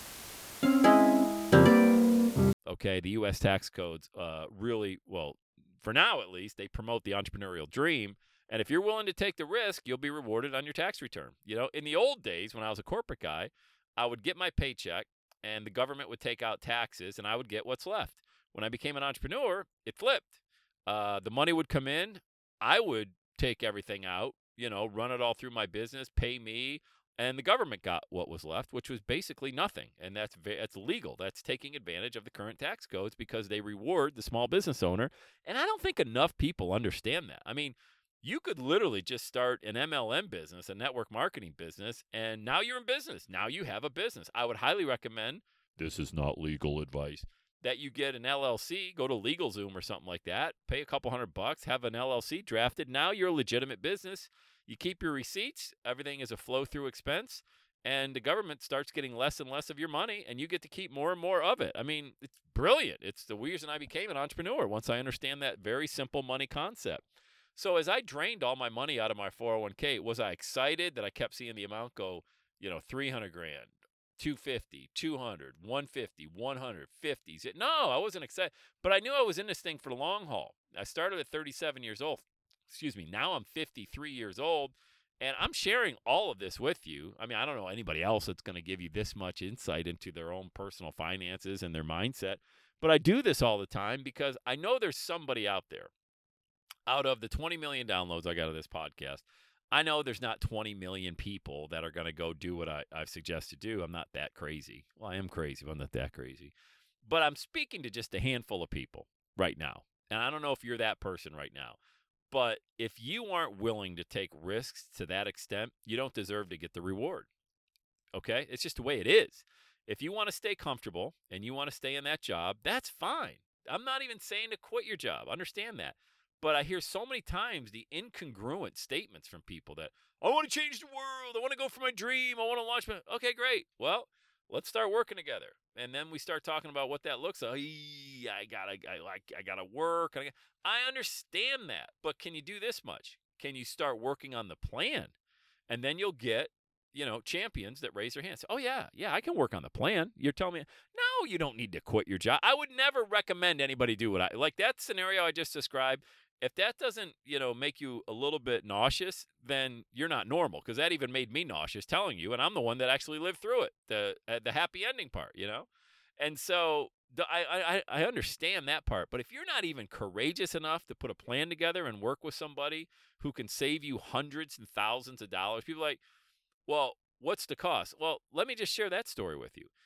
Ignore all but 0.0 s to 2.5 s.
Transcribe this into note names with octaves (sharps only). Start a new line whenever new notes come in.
C4 C#4 F5
G#3 E4 G#4
F2 C#3 F3 G3 A#3 C4
A#3 B4 D5
C2 F2 G3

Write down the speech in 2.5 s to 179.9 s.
Okay, the U.S. tax codes uh, really well for now at least. They promote the entrepreneurial dream, and if you're willing to take the risk, you'll be rewarded on your tax return. You know, in the old days when I was a corporate guy, I would get my paycheck, and the government would take out taxes, and I would get what's left. When I became an entrepreneur, it flipped. Uh, the money would come in, I would take everything out, you know, run it all through my business, pay me and the government got what was left, which was basically nothing. And that's that's legal. That's taking advantage of the current tax codes because they reward the small business owner. And I don't think enough people understand that. I mean, you could literally just start an MLM business, a network marketing business, and now you're in business. Now you have a business. I would highly recommend this is not legal advice that you get an LLC, go to LegalZoom or something like that, pay a couple hundred bucks, have an LLC drafted. Now you're a legitimate business you keep your receipts, everything is a flow through expense, and the government starts getting less and less of your money, and you get to keep more and more of it. I mean, it's brilliant. It's the reason I became an entrepreneur once I understand that very simple money concept. So as I drained all my money out of my 401k, was I excited that I kept seeing the amount go, you know, 300 grand, 250, 200, 150, 150. No, I wasn't excited, but I knew I was in this thing for the long haul. I started at 37 years old excuse me, now I'm 53 years old and I'm sharing all of this with you. I mean, I don't know anybody else that's going to give you this much insight into their own personal finances and their mindset, but I do this all the time because I know there's somebody out there. Out of the 20 million downloads I got of this podcast, I know there's not 20 million people that are going to go do what I, I've suggested to do. I'm not that crazy. Well, I am crazy, but I'm not that crazy. But I'm speaking to just a handful of people right now And I don't know if you're that person right now. But if you aren't willing to take risks to that extent, you don't deserve to get the reward. Okay? It's just the way it is. If you want to stay comfortable and you want to stay in that job, that's fine. I'm not even saying to quit your job. Understand that. But I hear so many times the incongruent statements from people that I want to change the world. I want to go for my dream. I want to launch my. Okay, great. Well, let's start working together. And then we start talking about what that looks like. I gotta, I like, I gotta work. I, I understand that, but can you do this much? Can you start working on the plan? And then you'll get you know, champions that raise their hands. Oh yeah, yeah, I can work on the plan. You're telling me, no, you don't need to quit your job. I would never recommend anybody do what I like. That scenario I just described. If that doesn't, you know, make you a little bit nauseous, then you're not normal. Because that even made me nauseous telling you, and I'm the one that actually lived through it, the uh, the happy ending part, you know. And so the, I, I I understand that part, but if you're not even courageous enough to put a plan together and work with somebody who can save you hundreds and thousands of dollars, people like, well, what's the cost? Well, let me just share that story with you.